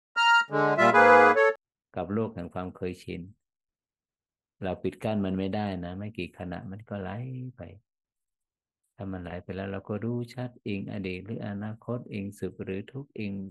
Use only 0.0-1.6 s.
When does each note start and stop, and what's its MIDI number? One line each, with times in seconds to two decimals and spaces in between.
0.17 0.40 82
0.17 0.40 89
0.50 0.74 50
0.50 0.74 56
0.78 0.90 46
0.78 0.90 55
0.78 0.90 65
0.78 0.90 76
0.93 1.32 44
0.93 1.32 58
0.93 1.32 68
0.93 1.32 71
1.36 1.49 69
1.36 1.49 73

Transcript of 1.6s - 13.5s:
กับโลกแห่งความเคยชินเราปิดกั้นมันไม่ได้นะ ไม่กี่ขณะมันก็ไหลไปถ้ามันไหลไปแล้วเราก็รู้ชัดเองอดีตหรืออนาคตเองสุขหรือทุกข์เอง